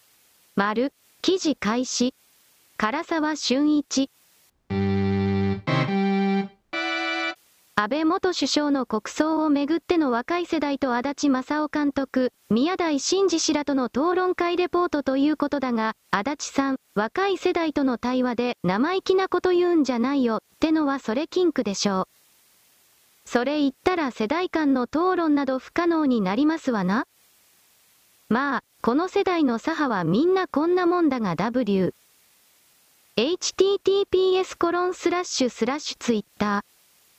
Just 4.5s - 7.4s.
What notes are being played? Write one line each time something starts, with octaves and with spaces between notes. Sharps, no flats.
G2
C3 D#3 C4 C#4 E4
G3
E4 D5 F#5